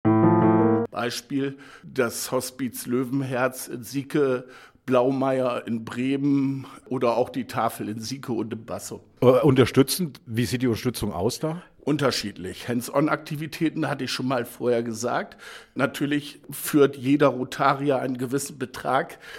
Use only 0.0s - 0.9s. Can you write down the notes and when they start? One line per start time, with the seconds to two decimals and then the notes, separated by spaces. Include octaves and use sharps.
0.05 A2
0.23 F3
0.42 A2
0.59 A#3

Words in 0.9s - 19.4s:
Beispiel das Hospiz Löwenherz in Sieke Blaumeier in Bremen oder auch die Tafel in Sieke und im Basso. Äh, unterstützend, wie sieht die Unterstützung aus da? Unterschiedlich. Hands-on-Aktivitäten hatte ich schon mal vorher gesagt. Natürlich führt jeder Rotarier einen gewissen Betrag